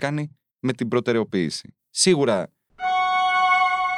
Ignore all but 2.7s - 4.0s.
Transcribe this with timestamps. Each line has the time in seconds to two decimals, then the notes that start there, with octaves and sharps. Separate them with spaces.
2.81 F#5 C#6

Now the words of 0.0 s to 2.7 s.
κάνει με την προτεραιοποίηση. Σίγουρα